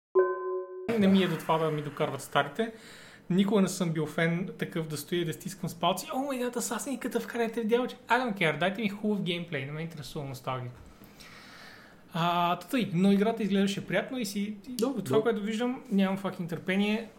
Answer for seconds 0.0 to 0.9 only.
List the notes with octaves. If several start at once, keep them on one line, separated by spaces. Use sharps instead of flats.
F#4 C#5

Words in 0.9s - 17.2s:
не ми е до това да ми докарват старите. Никога не съм бил фен такъв да стоя и да стискам с палци. О, май гад, асасиниката вкарайте в дялче. I don't care, дайте ми хубав геймплей, не ме интересува носталгия. А, тъй, но играта изглеждаше приятно и си... Да, от това, да. което виждам, нямам факин търпение.